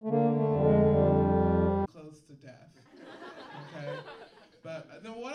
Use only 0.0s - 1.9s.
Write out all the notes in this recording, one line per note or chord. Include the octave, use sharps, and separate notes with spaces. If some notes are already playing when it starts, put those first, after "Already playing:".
A3
D3 A#3
A3
F2
G3
G#3
G#3
F2 G3